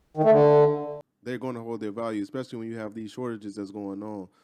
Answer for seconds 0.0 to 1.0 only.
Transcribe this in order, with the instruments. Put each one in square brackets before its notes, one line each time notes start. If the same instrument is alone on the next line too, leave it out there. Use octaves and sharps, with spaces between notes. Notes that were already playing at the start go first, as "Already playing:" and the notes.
[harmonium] D#3
A3
D3